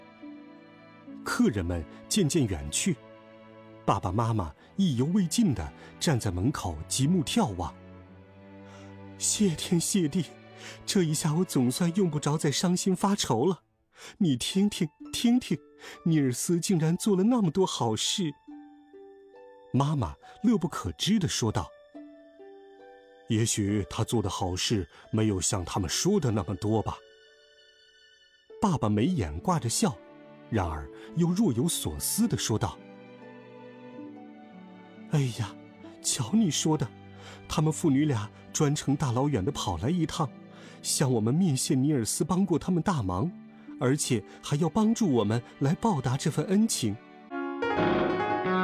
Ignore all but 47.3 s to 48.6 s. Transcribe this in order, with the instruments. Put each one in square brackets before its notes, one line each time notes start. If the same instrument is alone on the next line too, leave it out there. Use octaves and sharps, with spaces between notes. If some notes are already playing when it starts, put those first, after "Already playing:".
Already playing: [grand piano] C#4 F4
A#4
G#4
[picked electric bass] G#1 G#2 F3 [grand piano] D#4 F#4
[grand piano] F#4
G#4
D#4 F#4
[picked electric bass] F#3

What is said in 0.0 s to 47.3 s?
客人们渐渐远去，爸爸妈妈意犹未尽地站在门口极目眺望。谢天谢地，这一下我总算用不着再伤心发愁了。你听听，听听，尼尔斯竟然做了那么多好事。妈妈乐不可支地说道。也许他做的好事没有像他们说的那么多吧。爸爸眉眼挂着笑，然而又若有所思的说道：“哎呀，瞧你说的，他们父女俩专程大老远的跑来一趟，向我们面谢尼尔斯帮过他们大忙，而且还要帮助我们来报答这份恩情，